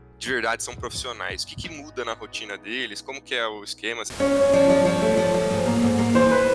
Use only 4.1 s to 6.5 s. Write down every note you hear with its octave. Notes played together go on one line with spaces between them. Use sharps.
C#4 C#5
C#4 C#5
F3 D5
F3 D5
F3 C#5
A3
F3
F3
G#2
A#3
G#2
A#3
E3 C5
B4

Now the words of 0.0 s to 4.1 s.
de verdade, são profissionais. O que, que muda na rotina deles? Como que é o esquema?